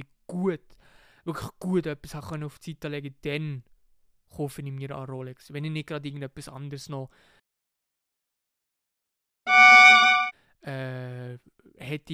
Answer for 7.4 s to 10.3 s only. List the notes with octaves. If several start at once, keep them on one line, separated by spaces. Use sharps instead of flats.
F#5 D6